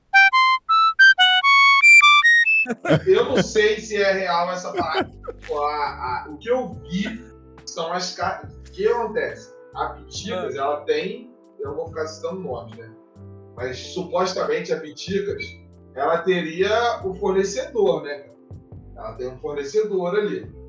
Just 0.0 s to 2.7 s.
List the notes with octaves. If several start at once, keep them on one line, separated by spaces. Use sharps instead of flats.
G5
C6
E6
G6
F#5
C#6
D7
D6
A#6
E7